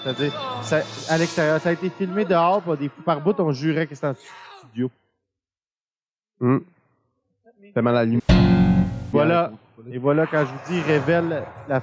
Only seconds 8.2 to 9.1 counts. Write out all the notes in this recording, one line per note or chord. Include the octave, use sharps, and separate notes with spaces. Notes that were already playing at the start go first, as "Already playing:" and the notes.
F#1 F#2 A#2 F3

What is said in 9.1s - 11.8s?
Voilà. Et voilà, quand je vous dis, révèle